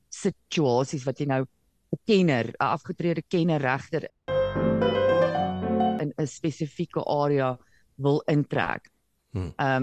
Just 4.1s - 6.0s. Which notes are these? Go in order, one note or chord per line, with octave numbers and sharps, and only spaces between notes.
G1 C5
G2 E3 A3 C4
G2 B4
C5
E3 B3 C5
D5
F#2 F#5
D3 F#3 A3 C4
F#5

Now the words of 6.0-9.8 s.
in 'n spesifieke area wil intrek. Hmm. Ehm